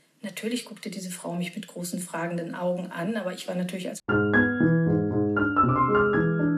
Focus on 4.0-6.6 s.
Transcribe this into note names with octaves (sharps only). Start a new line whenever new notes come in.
G#2 F6
B3 G#6
E3
G#2
G#2
D4 F6
E6
C3
D6
C6
G#3
F6
E3 G#6
D4